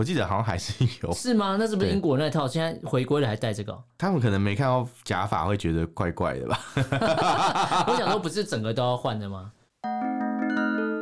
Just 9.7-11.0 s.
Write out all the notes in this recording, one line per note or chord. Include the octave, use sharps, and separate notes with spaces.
A3 F#5
C4 D#4
A3
C4 D#4
F#6
A3 F6
D#4 A4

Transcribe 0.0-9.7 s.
我记得好像还是有。是吗？那是不是英国那套？现在回归了还戴这个？他们可能没看到假发，会觉得怪怪的吧？我想说，不是整个都要换的吗？